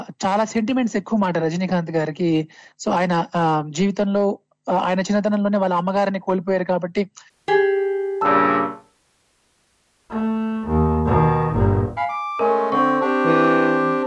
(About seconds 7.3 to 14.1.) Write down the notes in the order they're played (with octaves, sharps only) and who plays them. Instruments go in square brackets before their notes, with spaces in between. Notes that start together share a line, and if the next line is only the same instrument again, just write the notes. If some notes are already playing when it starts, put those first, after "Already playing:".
[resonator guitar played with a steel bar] G4 G#4
[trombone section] G2 A#2 C#3 [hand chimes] A5 E6
[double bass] A3
D#2
B2 D#3
G1 A#2
[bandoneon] F5 B5 [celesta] G#5
[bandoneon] D6
[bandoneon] G#3 A3 C#4 [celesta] A#4
[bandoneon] D3 C4 [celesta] C#6
[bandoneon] C4 D4 G4
[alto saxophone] E3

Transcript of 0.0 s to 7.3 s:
చాలా సెంటిమెంట్స్ ఎక్కువ మాట రజనీకాంత్ గారికి. సో ఆయన ఆ, జీవితంలో ఆయన చిన్నతనంలోనే వాళ్ళ అమ్మగారిని కోల్పోయారు కాబట్టి